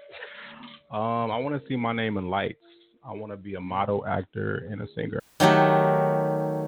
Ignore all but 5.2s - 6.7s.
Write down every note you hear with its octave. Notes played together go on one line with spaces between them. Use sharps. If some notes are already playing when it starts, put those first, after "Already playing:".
D#3 F#3 A3 G4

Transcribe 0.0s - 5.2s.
Um, I want to see my name in lights. I want to be a model, actor, and a singer.